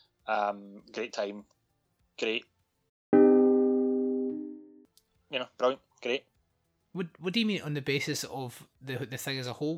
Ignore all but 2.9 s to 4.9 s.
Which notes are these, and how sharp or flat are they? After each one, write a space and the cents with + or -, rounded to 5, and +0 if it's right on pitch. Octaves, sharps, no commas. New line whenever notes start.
C4 -35 D#4 -35 G4 +25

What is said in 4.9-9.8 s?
You know, brilliant. Great. What What do you mean on the basis of the the thing as a whole?